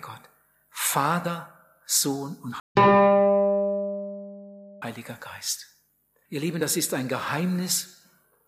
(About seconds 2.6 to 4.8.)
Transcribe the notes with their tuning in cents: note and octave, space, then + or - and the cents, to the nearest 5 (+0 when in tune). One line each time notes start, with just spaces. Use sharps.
G3 +35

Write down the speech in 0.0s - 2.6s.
Gott, Vater, Sohn und